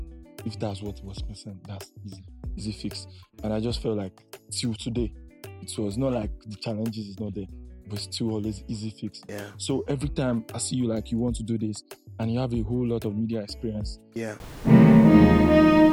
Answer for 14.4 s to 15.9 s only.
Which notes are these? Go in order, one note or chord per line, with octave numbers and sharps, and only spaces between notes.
C3 D#3 E3 F#3 A3 A#3
D#2 F3 G#3 D#4
D#4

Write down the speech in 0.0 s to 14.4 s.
if that's what was missing, that's easy, easy fix. And I just felt like till today, it was not like the challenges is not there, but it's still always easy fix. Yeah. So every time I see you like you want to do this and you have a whole lot of media experience, Yeah.